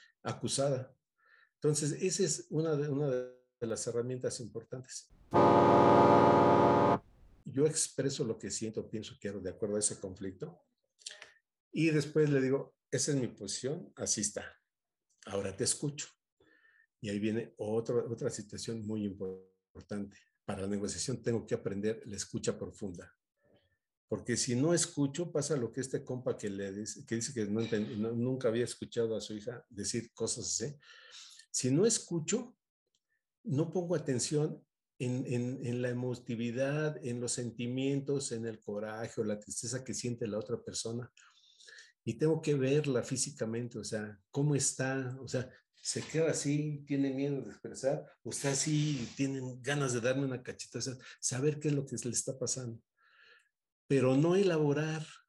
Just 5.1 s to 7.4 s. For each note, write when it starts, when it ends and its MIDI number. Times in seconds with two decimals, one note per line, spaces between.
5.34 6.94 43
5.34 6.94 46
5.34 6.94 49
5.34 6.94 53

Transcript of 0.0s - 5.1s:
acusada. Entonces, esa es una de, una de las herramientas importantes.